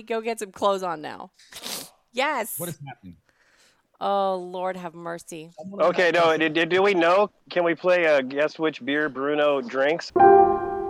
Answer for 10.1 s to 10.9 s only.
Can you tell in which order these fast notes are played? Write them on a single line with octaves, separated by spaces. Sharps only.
F4 G5 G4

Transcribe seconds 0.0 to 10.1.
Go get some clothes on now. Yes. What is happening? Oh Lord, have mercy. Okay, no. Did, did, do we know? Can we play a guess which beer Bruno drinks?